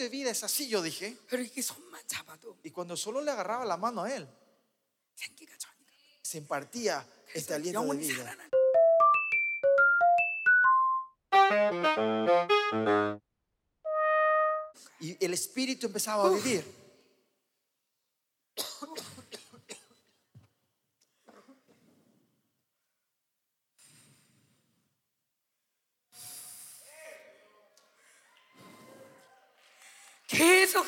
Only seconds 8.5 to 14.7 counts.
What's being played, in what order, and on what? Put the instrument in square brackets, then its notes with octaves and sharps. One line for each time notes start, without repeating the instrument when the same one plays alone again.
[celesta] C5
E5
D6
E7
D7
C#5
F6
F5
E7
F#6
C6
[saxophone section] G4
G#3
F3
D#4
A2
F3
G#4
A2
G#2
[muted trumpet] D#5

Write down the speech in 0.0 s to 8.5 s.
de vida es así, yo dije. 그렇게 손만 잡아도 Y cuando solo le agarraba la mano a él, 생기가 전이 가. se impartía este 그래서 aliento de 영혼이 vida. 살아나는